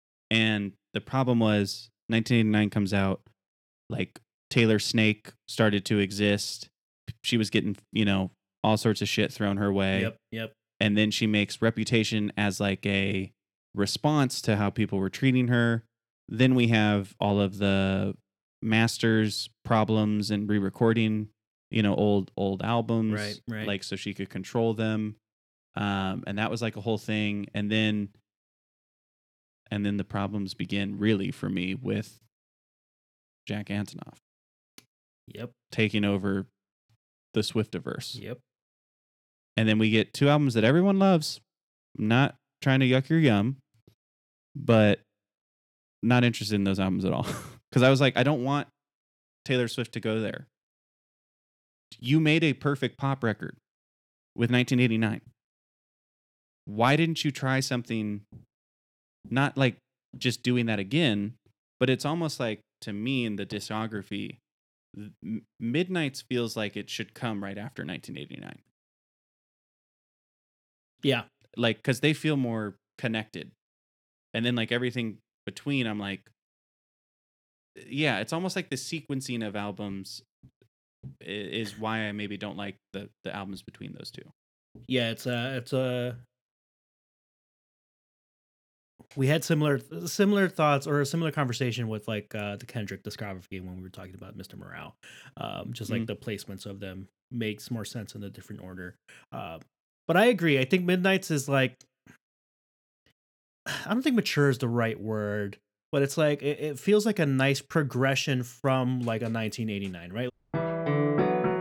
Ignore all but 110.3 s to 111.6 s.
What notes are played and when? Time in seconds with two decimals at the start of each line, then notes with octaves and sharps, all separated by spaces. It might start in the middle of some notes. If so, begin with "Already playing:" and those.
110.54 E3 G3
110.86 D3
111.18 F#3 B3
111.44 F#3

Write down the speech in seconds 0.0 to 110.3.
And the problem was 1989 comes out like Taylor Snake started to exist. She was getting, you know, all sorts of shit thrown her way. Yep, yep. And then she makes Reputation as like a response to how people were treating her. Then we have all of the masters problems and re-recording, you know, old old albums, Right, right. like so she could control them. Um, and that was like a whole thing. And then, and then the problems begin really for me with Jack Antonoff Yep, taking over the Swiftiverse. yep. And then we get two albums that everyone loves. I'm not trying to yuck your yum, but not interested in those albums at all. Because I was like, I don't want Taylor Swift to go there. You made a perfect pop record with 1989. Why didn't you try something not like just doing that again, but it's almost like to me in the discography, Midnights feels like it should come right after 1989 Yeah. like because they feel more connected and then like everything between i'm like yeah it's almost like the sequencing of albums is why i maybe don't like the the albums between those two Yeah, it's a it's a we had similar similar thoughts or a similar conversation with like uh the Kendrick discography when we were talking about Mr. Morale. Um just like Mhm. the placements of them makes more sense in a different order. Uh but I agree. I think Midnight's is like I don't think mature is the right word, but it's like it, it feels like a nice progression from like a 1989, right?